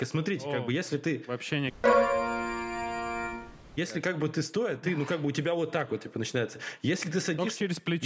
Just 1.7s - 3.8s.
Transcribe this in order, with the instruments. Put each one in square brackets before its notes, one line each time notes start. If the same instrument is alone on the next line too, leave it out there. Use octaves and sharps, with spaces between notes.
[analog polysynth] A#3 F4 D7 [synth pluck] B4 C#5